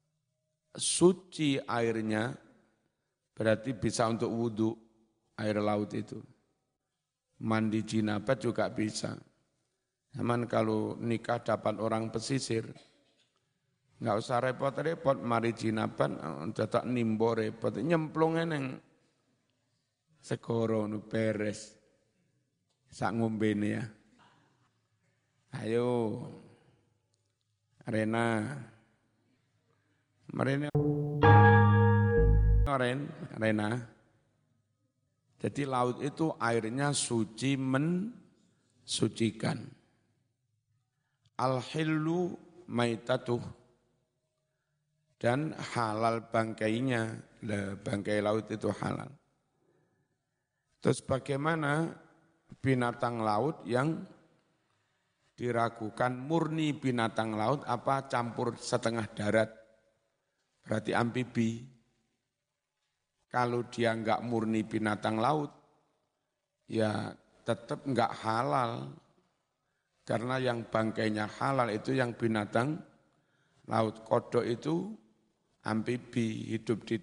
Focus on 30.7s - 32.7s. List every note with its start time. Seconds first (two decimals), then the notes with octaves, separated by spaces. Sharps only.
30.75 D3
31.23 G#2 A#4 G#5 D6
32.17 G#1